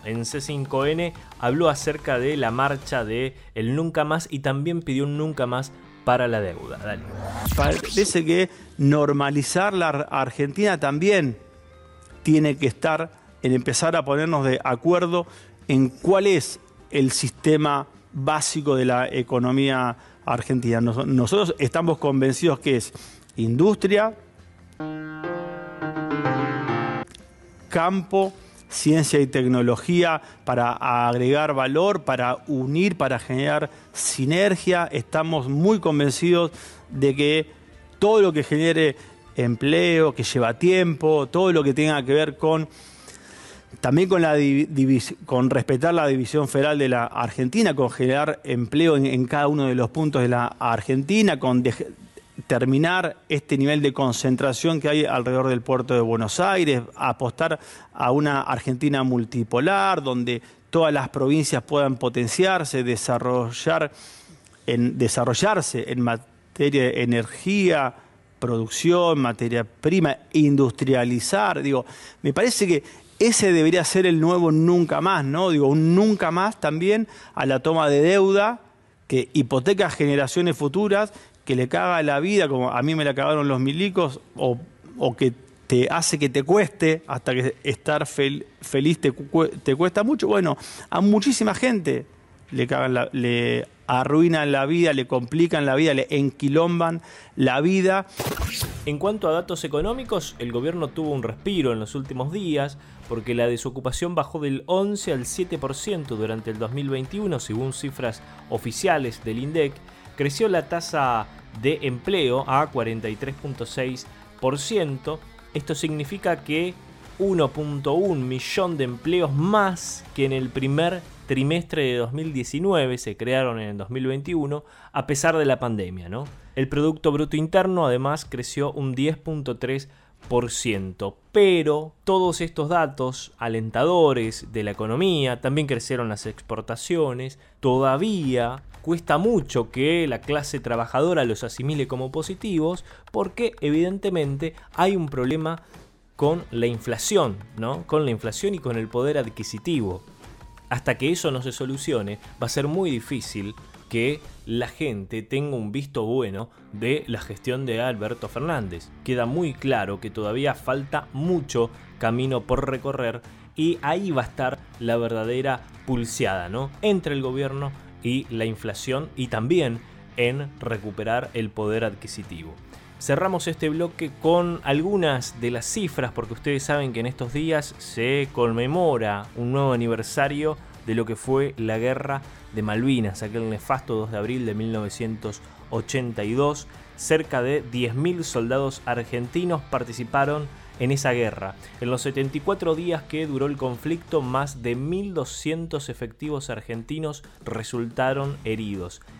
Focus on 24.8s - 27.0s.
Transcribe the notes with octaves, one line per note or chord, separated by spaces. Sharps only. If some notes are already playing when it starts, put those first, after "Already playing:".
Already playing: D#3
F3
D#3
D#3
D3
C3
D3
A#2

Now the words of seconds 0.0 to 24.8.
En C5N habló acerca de la marcha de El Nunca Más y también pidió un Nunca Más para la deuda. Dale. Parece que normalizar la Argentina también tiene que estar en empezar a ponernos de acuerdo en cuál es el sistema básico de la economía argentina. Nosotros estamos convencidos que es industria,